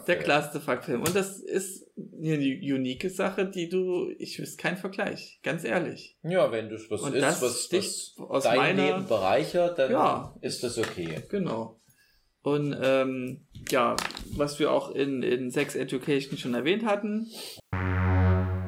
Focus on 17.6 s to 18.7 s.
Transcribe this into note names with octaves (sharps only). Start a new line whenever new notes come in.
F#2